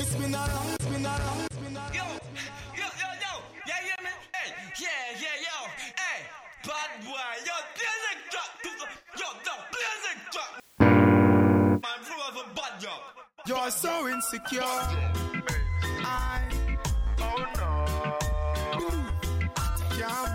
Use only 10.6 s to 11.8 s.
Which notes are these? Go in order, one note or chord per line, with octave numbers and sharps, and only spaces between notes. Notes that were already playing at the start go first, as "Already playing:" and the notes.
G2 A#2